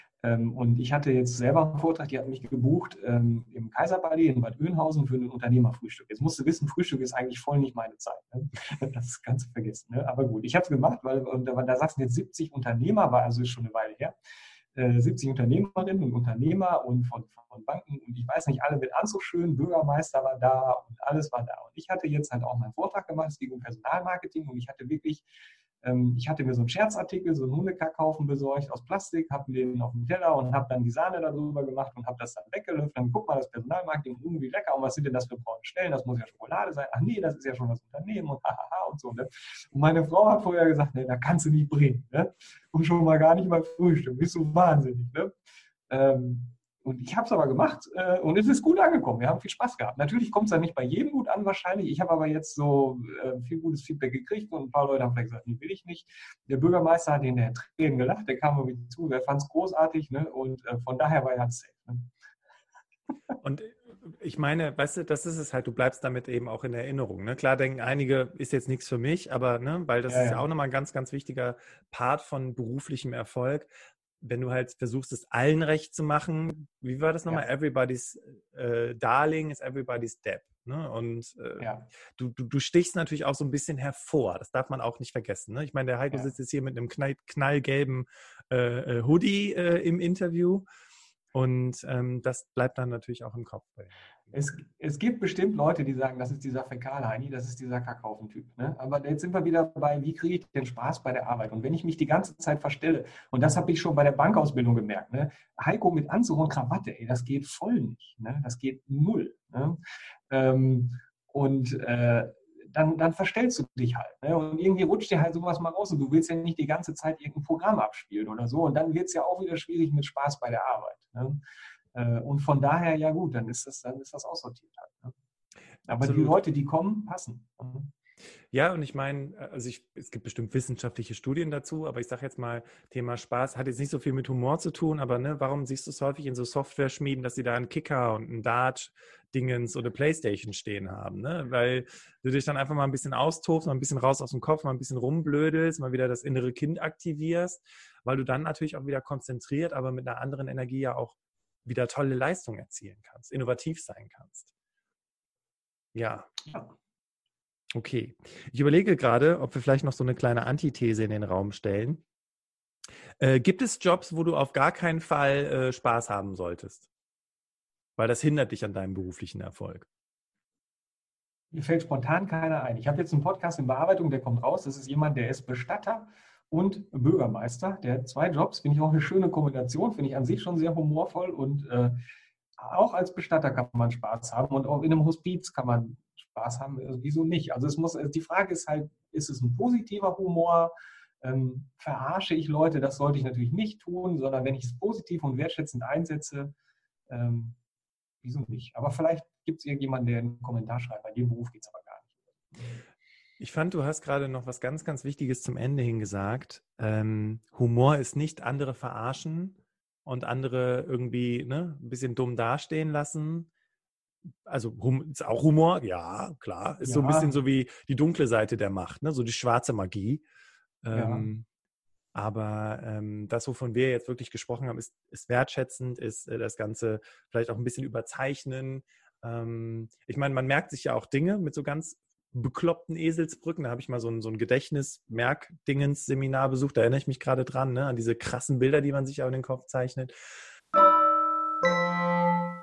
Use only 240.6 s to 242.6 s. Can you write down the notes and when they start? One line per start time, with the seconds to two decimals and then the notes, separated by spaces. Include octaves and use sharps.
240.74 D#4 D5 B5 E6
241.63 F3 C5 B6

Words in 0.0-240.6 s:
Ähm, und ich hatte jetzt selber einen Vortrag, die hat mich gebucht ähm, im Kaiserpalais in Bad Oeynhausen für ein Unternehmerfrühstück. Jetzt musst du wissen, Frühstück ist eigentlich voll nicht meine Zeit. Ne? Das ist ganz vergessen. Ne? Aber gut, ich habe es gemacht, weil da, da saßen jetzt 70 Unternehmer, war also schon eine Weile her. 70 äh, Unternehmerinnen und Unternehmer und von, von Banken und ich weiß nicht, alle mit Anzug schön, Bürgermeister war da und alles war da. Und ich hatte jetzt halt auch meinen Vortrag gemacht, es ging um Personalmarketing und ich hatte wirklich ähm, ich hatte mir so einen Scherzartikel, so einen Hundekackhaufen besorgt aus Plastik, habe den auf dem Teller und habe dann die Sahne darüber gemacht und habe das dann weggelöffelt. Dann guck mal, das Personalmarketing, irgendwie lecker. Und was sind denn das für braune Stellen? Das muss ja Schokolade sein. Ach nee, das ist ja schon das Unternehmen und hahaha und so. Ne? Und meine Frau hat vorher gesagt, ne, da kannst du nicht bringen. Ne? Und schon mal gar nicht mal Frühstück. Bist du wahnsinnig. Ne? Ähm, und ich habe es aber gemacht äh, und es ist gut angekommen. Wir haben viel Spaß gehabt. Natürlich kommt es dann nicht bei jedem gut an, wahrscheinlich. Ich habe aber jetzt so äh, viel gutes Feedback gekriegt und ein paar Leute haben vielleicht gesagt, nee, will ich nicht. Der Bürgermeister hat in der Tränen gelacht, der kam mir zu, er fand es großartig ne? und äh, von daher war er halt safe. Ne? Und ich meine, weißt du, das ist es halt, du bleibst damit eben auch in Erinnerung. Ne? Klar denken einige, ist jetzt nichts für mich, aber ne, weil das ja, ist ja auch nochmal ein ganz, ganz wichtiger Part von beruflichem Erfolg wenn du halt versuchst, es allen recht zu machen, wie war das nochmal? Ja. Everybody's äh, Darling is everybody's Depp. Ne? Und äh, ja. du, du, du stichst natürlich auch so ein bisschen hervor. Das darf man auch nicht vergessen. Ne? Ich meine, der Heiko ja. sitzt jetzt hier mit einem knall, knallgelben äh, äh Hoodie äh, im Interview. Und ähm, das bleibt dann natürlich auch im Kopf. Es, es gibt bestimmt Leute, die sagen, das ist dieser Fäkalheini, das ist dieser Kackhaufen-Typ. Ne? Aber jetzt sind wir wieder bei, wie kriege ich den Spaß bei der Arbeit? Und wenn ich mich die ganze Zeit verstelle, und das habe ich schon bei der Bankausbildung gemerkt, ne? Heiko mit Anzug und Krawatte, ey, das geht voll nicht. Ne? Das geht null. Ne? Ähm, und äh, dann, dann verstellst du dich halt. Ne? Und irgendwie rutscht dir halt sowas mal raus und du willst ja nicht die ganze Zeit irgendein Programm abspielen oder so. Und dann wird es ja auch wieder schwierig mit Spaß bei der Arbeit. Ne? Äh, und von daher, ja gut, dann ist das, dann ist das aussortiert halt. Ne? Aber Absolut. die Leute, die kommen, passen. Ja, und ich meine, also ich, es gibt bestimmt wissenschaftliche Studien dazu, aber ich sage jetzt mal, Thema Spaß hat jetzt nicht so viel mit Humor zu tun, aber ne, warum siehst du es häufig in so Software-Schmieden, dass sie da einen Kicker und einen Dart-Dingens oder Playstation stehen haben, ne? Weil du dich dann einfach mal ein bisschen austobst, mal ein bisschen raus aus dem Kopf, mal ein bisschen rumblödelst, mal wieder das innere Kind aktivierst, weil du dann natürlich auch wieder konzentriert, aber mit einer anderen Energie ja auch wieder tolle Leistungen erzielen kannst, innovativ sein kannst. Ja. ja. Okay. Ich überlege gerade, ob wir vielleicht noch so eine kleine Antithese in den Raum stellen. Äh, gibt es Jobs, wo du auf gar keinen Fall äh, Spaß haben solltest? Weil das hindert dich an deinem beruflichen Erfolg. Mir fällt spontan keiner ein. Ich habe jetzt einen Podcast in Bearbeitung, der kommt raus. Das ist jemand, der ist Bestatter und Bürgermeister. Der hat zwei Jobs, finde ich auch eine schöne Kombination, finde ich an sich schon sehr humorvoll und äh, auch als Bestatter kann man Spaß haben und auch in einem Hospiz kann man Spaß haben, also wieso nicht? Also es muss, also die Frage ist halt, ist es ein positiver Humor? Ähm, verarsche ich Leute? Das sollte ich natürlich nicht tun, sondern wenn ich es positiv und wertschätzend einsetze, ähm, wieso nicht? Aber vielleicht gibt es irgendjemanden, der einen Kommentar schreibt. Bei dem Beruf geht es aber gar nicht. Ich fand, du hast gerade noch was ganz, ganz Wichtiges zum Ende hin gesagt. Ähm, Humor ist nicht andere verarschen und andere irgendwie ne, ein bisschen dumm dastehen lassen, also hum, ist auch Humor, ja, klar. Ist ja. so ein bisschen so wie die dunkle Seite der Macht, ne? so die schwarze Magie. Ähm, ja. Aber ähm, das, wovon wir jetzt wirklich gesprochen haben, ist, ist wertschätzend, ist äh, das Ganze vielleicht auch ein bisschen überzeichnen. Ähm, ich meine, man merkt sich ja auch Dinge mit so ganz bekloppten Eselsbrücken. Da habe ich mal so ein, so ein Gedächtnis-Merkdingens-Seminar besucht. Da erinnere ich mich gerade dran, ne? an diese krassen Bilder, die man sich auch in den Kopf zeichnet.